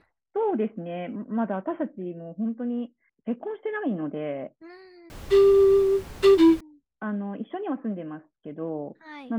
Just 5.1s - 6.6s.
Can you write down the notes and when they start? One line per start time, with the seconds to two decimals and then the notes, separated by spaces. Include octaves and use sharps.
5.31 G4
6.23 G4
6.38 E4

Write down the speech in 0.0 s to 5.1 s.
そうですね。まだ私たちも本当に結婚してないので、うん、